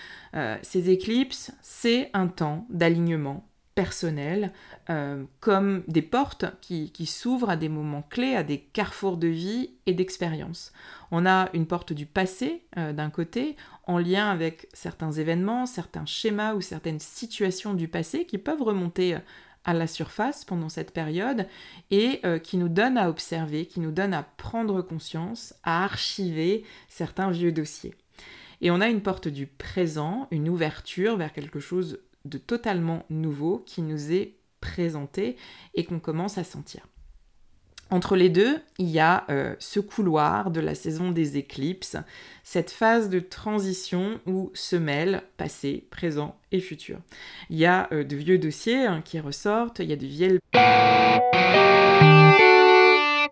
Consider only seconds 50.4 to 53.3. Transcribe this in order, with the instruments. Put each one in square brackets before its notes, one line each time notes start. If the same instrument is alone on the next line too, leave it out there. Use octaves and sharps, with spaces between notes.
[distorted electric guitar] A2 A#3 [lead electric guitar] B4 F#5
[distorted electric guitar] F3 F#3
[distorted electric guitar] F#3 A#3 [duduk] G4 [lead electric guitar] D#5
[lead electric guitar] D#3 [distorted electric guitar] D4
[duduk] F#4 [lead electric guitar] A4